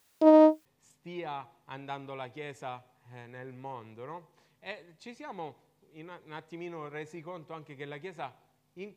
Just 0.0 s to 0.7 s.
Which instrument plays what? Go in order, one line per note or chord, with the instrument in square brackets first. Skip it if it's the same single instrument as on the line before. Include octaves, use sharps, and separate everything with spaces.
[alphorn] D#4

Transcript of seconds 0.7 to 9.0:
stia andando la Chiesa eh, nel mondo. No? E ci siamo in un attimino resi conto anche che la Chiesa in